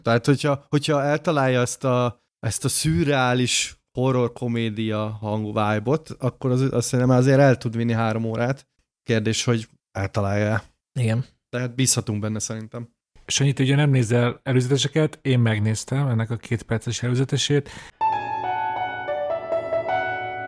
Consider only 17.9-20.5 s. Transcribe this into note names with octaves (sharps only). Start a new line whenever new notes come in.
A5
G#5
F#5
F#5
D5
E5
E5
E5
F#5